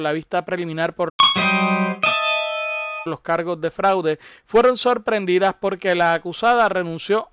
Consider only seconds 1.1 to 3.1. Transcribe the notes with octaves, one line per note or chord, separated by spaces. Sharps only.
C#6
F#3 G3 C5 D#5 G5
D#5 E5 A5